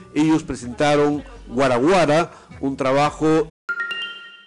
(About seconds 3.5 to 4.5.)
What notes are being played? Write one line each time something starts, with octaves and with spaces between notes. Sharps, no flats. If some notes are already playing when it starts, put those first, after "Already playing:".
F6
A#6
F7
G7